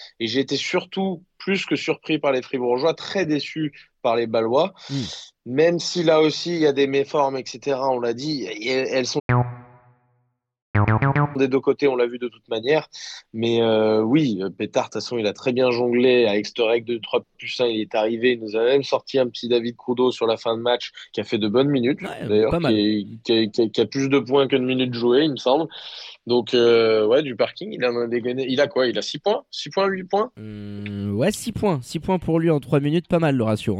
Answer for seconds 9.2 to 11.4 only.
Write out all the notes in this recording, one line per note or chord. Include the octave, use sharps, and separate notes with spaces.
B2
G#2
A2
C#3
D3